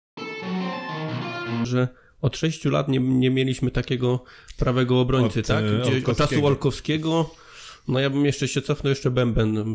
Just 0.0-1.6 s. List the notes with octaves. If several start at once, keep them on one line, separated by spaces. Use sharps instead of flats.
A4
F#3
C4
A5
D#3
B1
F4
A#2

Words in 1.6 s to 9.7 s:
że od sześciu lat nie, nie mieliśmy takiego prawego obrońcy, Od, tak? e, Gdzie, od czasu Olkowskiego. No ja bym jeszcze się cofnął, jeszcze Bęben.